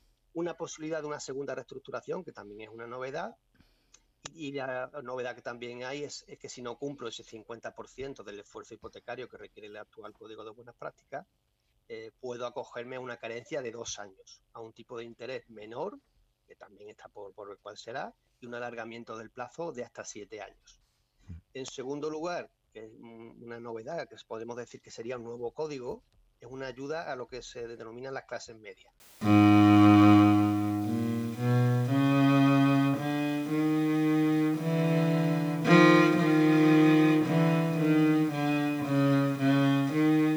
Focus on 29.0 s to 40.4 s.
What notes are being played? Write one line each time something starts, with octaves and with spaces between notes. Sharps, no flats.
G#2
A#2
B2
C#3
D3
D#3
D3 E3
D#3 F3
D#3 F3
D3 E3
D#3
D3
C#3
C#3
D#3